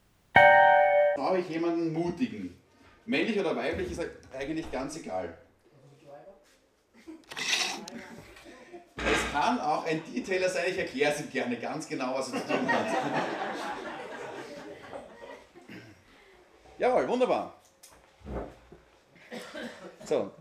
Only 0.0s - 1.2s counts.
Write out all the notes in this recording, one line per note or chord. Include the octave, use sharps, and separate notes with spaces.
D5 F#5 G5 A#5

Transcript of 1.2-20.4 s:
brauche ich jemanden mutigen. Männlich oder weiblich ist eigentlich ganz egal. Kann auch ein Detailer sein, ich erkläre es ihm gerne ganz genau, was er zu tun hat. Jawohl, wunderbar. So,